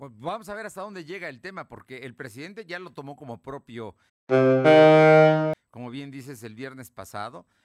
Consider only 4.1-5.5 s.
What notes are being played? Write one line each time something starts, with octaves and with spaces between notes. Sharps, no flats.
C3
D#3